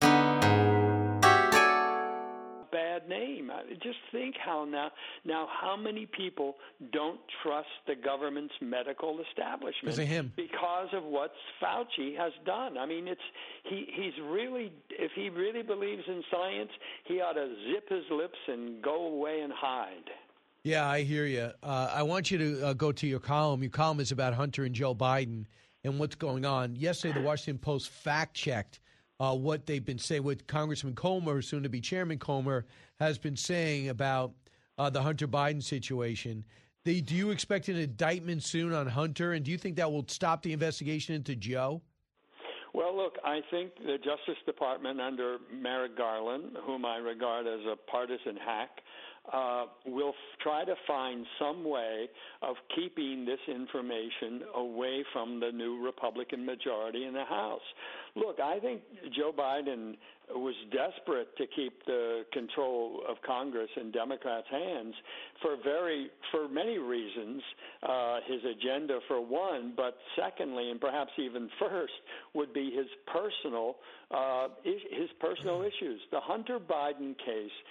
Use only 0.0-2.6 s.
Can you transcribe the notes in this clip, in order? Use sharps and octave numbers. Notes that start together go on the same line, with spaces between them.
D3 B3 D#4
G#2
F#4 G4 C#5 E5
A4 C#5 D5 G#5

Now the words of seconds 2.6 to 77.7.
bad name. Just think how now, now how many people don't trust the government's medical establishment Because of him. because of what Fauci has done. I mean, it's he he's really if he really believes in science, he ought to zip his lips and go away and hide. Yeah, I hear you. Uh, I want you to uh, go to your column. Your column is about Hunter and Joe Biden and what's going on. Yesterday, the Washington Post fact checked uh, what they've been saying, what Congressman Comer, soon to be Chairman Comer, has been saying about uh, the Hunter Biden situation. Do you expect an indictment soon on Hunter? And do you think that will stop the investigation into Joe? Well, look, I think the Justice Department under Merrick Garland, whom I regard as a partisan hack, uh, will f- try to find some way of keeping this information away from the new Republican majority in the House. Look, I think Joe Biden was desperate to keep the control of Congress in Democrats' hands for very for many reasons. Uh, his agenda, for one, but secondly, and perhaps even first, would be his personal uh, his personal issues. The Hunter Biden case